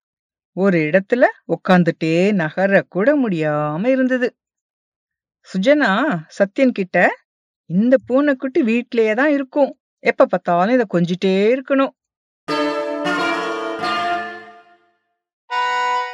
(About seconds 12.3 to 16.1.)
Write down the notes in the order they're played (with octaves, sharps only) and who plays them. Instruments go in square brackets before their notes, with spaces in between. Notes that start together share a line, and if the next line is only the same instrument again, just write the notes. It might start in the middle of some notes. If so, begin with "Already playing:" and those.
[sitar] D4 E4 A4
F3 D4 F4
A2 E4 A#4
G#2 F4
[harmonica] B4 F#5 A#5